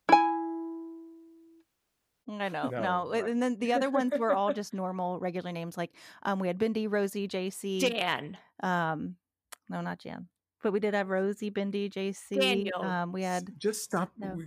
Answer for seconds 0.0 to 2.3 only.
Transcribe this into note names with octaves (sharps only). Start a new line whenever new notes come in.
E4 G#5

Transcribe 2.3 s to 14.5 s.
I know, No. no. And then the other ones were all just normal, regular names. Like um, we had Bindi, Rosie, JC. Dan. Um, no, not Jan. But we did have Rosie, Bindi, JC. Daniel. Um, we had, Just stop. No.